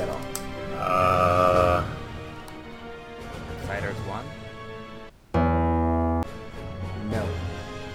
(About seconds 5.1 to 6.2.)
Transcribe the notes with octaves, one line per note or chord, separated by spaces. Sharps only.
E2